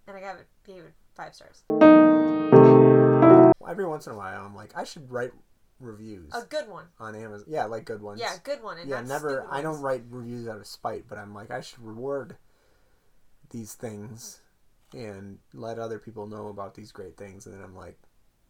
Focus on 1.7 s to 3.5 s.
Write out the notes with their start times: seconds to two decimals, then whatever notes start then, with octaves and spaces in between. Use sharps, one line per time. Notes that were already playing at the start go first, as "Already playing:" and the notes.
Already playing: D#3 A3
1.81 D#4
2.52 C3 D#3 A3
3.22 E4
3.29 F#4
3.37 E4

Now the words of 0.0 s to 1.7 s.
and I gave it gave it five stars.